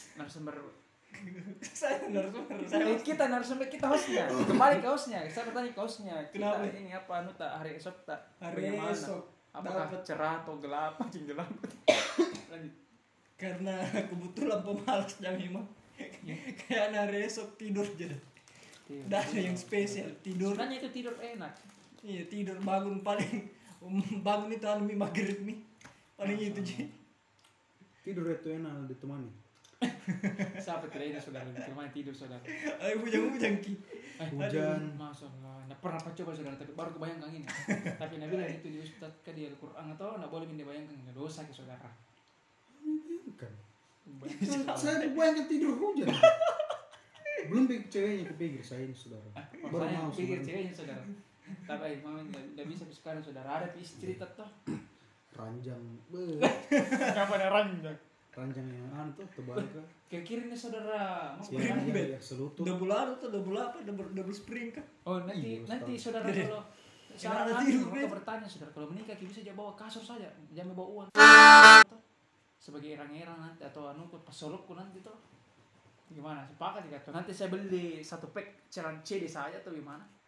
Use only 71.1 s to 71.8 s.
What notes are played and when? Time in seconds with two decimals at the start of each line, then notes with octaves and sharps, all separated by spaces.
71.18 A3 D4
71.62 A3